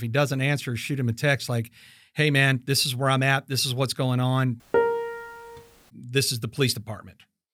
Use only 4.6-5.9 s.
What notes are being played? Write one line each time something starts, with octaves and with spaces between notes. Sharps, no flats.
A#4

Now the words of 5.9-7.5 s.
This is the police department."